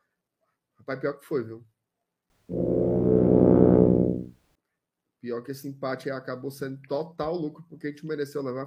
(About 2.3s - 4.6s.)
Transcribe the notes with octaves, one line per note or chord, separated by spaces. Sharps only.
B1 F2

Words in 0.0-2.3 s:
Rapaz, pior que foi, viu?